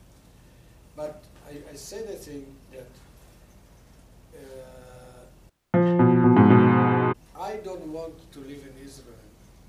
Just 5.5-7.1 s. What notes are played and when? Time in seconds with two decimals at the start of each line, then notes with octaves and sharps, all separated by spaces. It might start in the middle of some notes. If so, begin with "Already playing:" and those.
5.74 F3
5.99 B2
6.24 B2
6.37 G#2
6.50 B2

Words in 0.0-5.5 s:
But I, I a thing that uh,